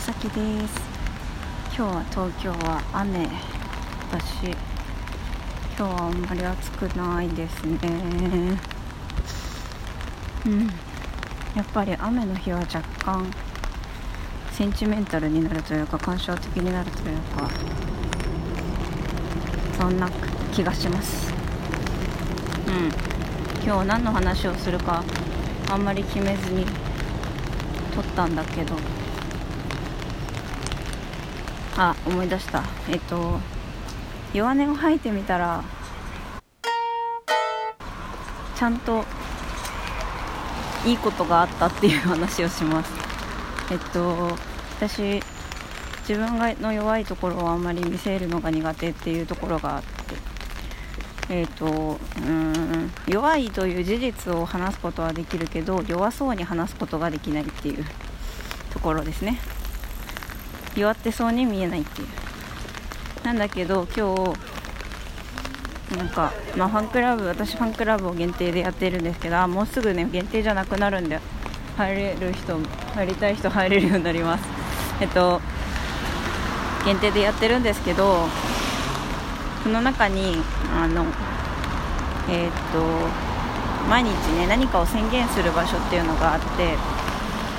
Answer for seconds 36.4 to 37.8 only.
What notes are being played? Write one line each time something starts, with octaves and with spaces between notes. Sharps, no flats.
A#4 A#5
A4 B4 D#5 E5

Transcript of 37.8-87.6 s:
ちゃんといいことがあったっていう話をします。えっと私自分がの弱いところをあんまり見せるのが苦手っていうところがあって。えっ、とうん弱いという事実を話すことはできるけど弱そうに話すことができないっていう。ところですね。弱ってそうに見えないっていう。なんだけど今日なんか、まあ、ファンクラブ私ファンクラブを限定でやってるんですけどもうすぐね限定じゃなくなるんで入れる人入りたい人入れるようになります。えっと限定でやってるんですけどその中にあのえー、っと毎日ね何かを宣言する場所っていうのがあって